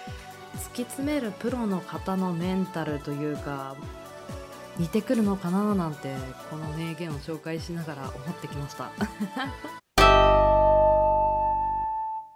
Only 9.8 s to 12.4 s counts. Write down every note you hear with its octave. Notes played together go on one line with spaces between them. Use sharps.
G1 G4 D#5 E5 A5